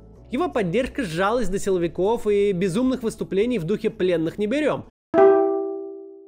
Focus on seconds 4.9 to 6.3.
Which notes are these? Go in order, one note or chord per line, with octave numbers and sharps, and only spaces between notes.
E4 G4